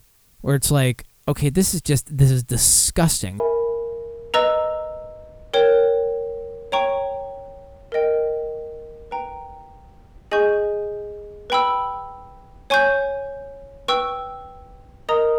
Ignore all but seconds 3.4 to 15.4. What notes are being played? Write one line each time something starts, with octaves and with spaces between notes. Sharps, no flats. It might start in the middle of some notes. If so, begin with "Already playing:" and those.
Already playing: A#4 E5 G#5 B5
B4 D#5 A#5 E6
A#4 C#5 G5
C#5 G5 A#5 C#6
A#4 D#5 G5
B4 G5 A#5
G#4 D#5 G#5 C#6 G6
B4 G5 B5 E6
C#5 G#5 C#6 G6
B4 G5 C#6 E6
A#4 D#5 A#5 D#6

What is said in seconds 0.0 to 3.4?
where it's like okay, this is just this is disgusting.